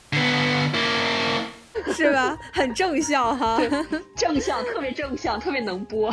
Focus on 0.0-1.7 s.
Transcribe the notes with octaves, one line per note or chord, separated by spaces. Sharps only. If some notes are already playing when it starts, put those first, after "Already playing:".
D3 B3
A#3 E4